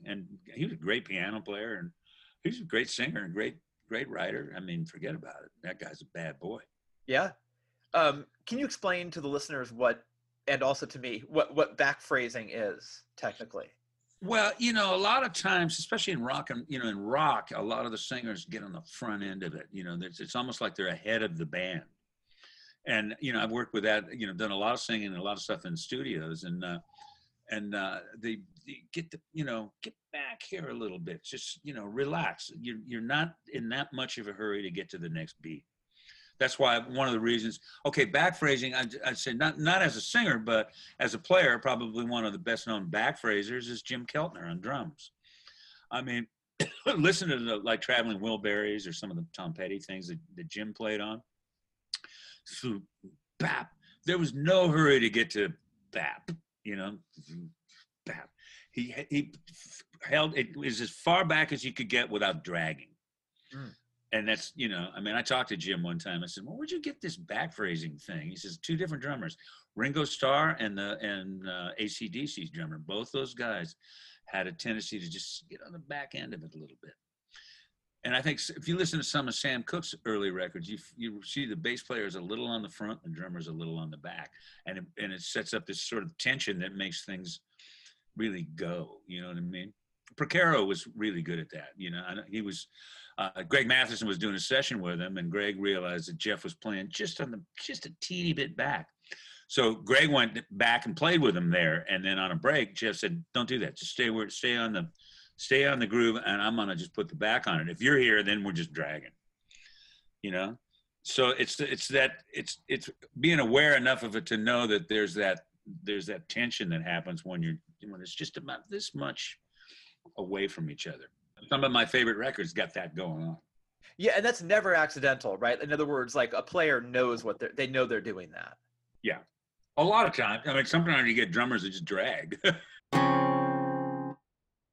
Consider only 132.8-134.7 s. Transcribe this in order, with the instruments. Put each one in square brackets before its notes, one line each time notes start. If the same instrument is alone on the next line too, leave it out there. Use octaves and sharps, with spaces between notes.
[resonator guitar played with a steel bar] C#3 F3 C4 C#4